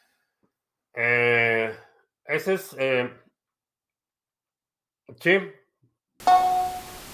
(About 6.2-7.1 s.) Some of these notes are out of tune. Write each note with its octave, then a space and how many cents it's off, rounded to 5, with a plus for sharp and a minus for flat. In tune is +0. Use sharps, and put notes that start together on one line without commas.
F#4 -15